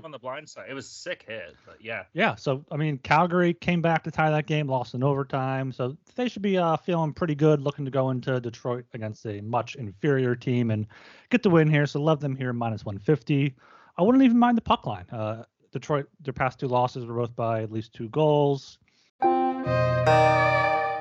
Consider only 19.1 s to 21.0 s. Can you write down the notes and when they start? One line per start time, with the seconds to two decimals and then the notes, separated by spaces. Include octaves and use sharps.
19.22 C4 F4 G5
19.66 F2 B2 C5 D#5
20.07 D#3 D5 D#5
20.64 G5